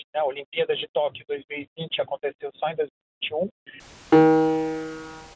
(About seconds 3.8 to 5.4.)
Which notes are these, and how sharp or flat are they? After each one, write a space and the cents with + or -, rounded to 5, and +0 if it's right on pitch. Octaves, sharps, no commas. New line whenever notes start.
D#3 +35